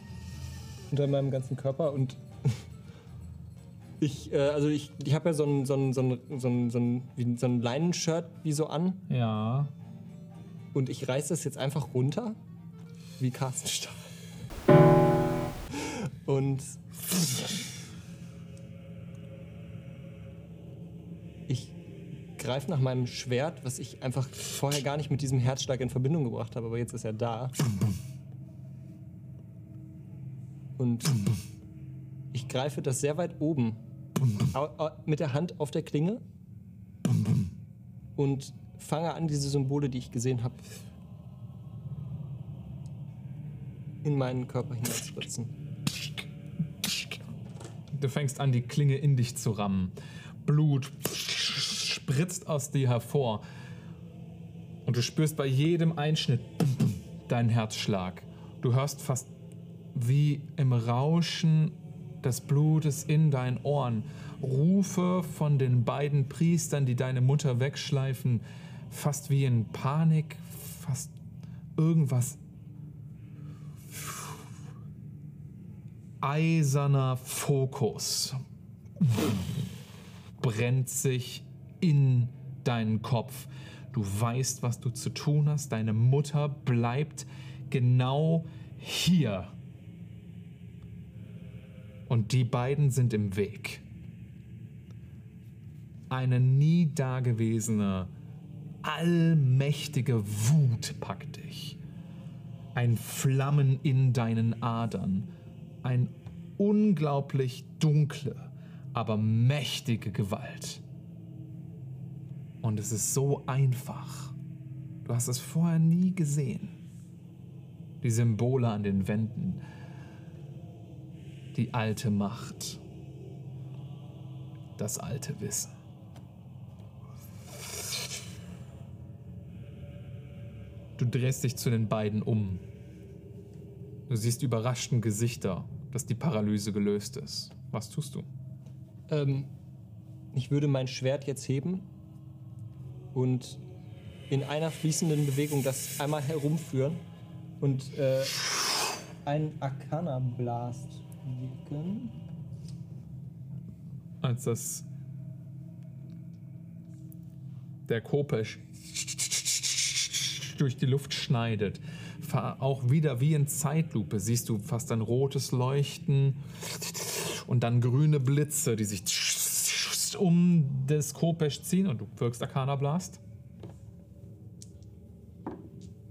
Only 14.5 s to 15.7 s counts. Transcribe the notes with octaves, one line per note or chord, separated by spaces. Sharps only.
B2 D3 E3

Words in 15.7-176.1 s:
Und ich greife nach meinem Schwert, was ich einfach vorher gar nicht mit diesem Herzschlag in Verbindung gebracht habe, aber jetzt ist er da. Und ich greife das sehr weit oben mit der Hand auf der Klinge und fange an, diese Symbole, die ich gesehen habe, in meinen Körper hineinzuspritzen. Du fängst an, die Klinge in dich zu rammen. Blut spritzt aus dir hervor. Und du spürst bei jedem Einschnitt deinen Herzschlag. Du hörst fast wie im Rauschen des Blutes in deinen Ohren Rufe von den beiden Priestern, die deine Mutter wegschleifen, fast wie in Panik, fast irgendwas eiserner Fokus brennt sich in deinen Kopf. Du weißt, was du zu tun hast. Deine Mutter bleibt genau hier. Und die beiden sind im Weg. Eine nie dagewesene, allmächtige Wut packt dich. Ein Flammen in deinen Adern. Ein unglaublich dunkle, aber mächtige Gewalt. Und es ist so einfach. Du hast es vorher nie gesehen. Die Symbole an den Wänden. Die alte Macht. Das alte Wissen. Du drehst dich zu den beiden um. Du siehst überraschten Gesichter, dass die Paralyse gelöst ist. Was tust du? Ähm, ich würde mein Schwert jetzt heben und in einer fließenden Bewegung das einmal herumführen und äh, einen Arcana Blast wirken. Als das der Kopesch durch die Luft schneidet, auch wieder wie in Zeitlupe siehst du fast ein rotes Leuchten und dann grüne Blitze, die sich um das Kopesch ziehen und du wirkst Arcana Blast.